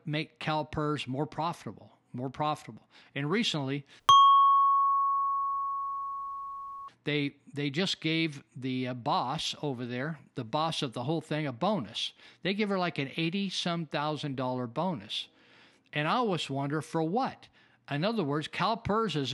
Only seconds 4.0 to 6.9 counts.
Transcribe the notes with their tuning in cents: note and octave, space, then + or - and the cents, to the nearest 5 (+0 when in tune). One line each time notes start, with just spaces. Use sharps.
C#6 -5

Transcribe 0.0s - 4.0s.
make CalPERS more profitable more profitable. And recently,